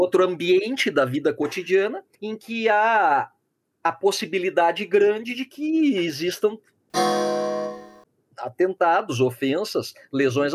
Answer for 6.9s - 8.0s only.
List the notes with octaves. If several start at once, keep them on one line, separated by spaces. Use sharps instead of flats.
D#3 G#3 B3 C4 F4 C#5